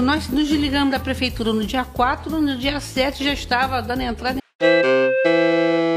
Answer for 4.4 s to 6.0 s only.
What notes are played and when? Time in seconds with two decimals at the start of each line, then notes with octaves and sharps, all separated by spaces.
4.61 E3 C5
4.83 C3
5.25 E3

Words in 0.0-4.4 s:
Nós nos desligamos da prefeitura no dia 4, no dia 7 já estava dando entrada